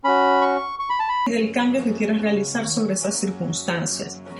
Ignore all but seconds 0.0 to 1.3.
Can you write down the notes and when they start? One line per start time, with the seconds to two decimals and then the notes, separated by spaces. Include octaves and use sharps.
0.04 C#4 F#4 B5
0.41 C#6
0.79 C#6
0.89 B5
0.99 A5
1.09 B5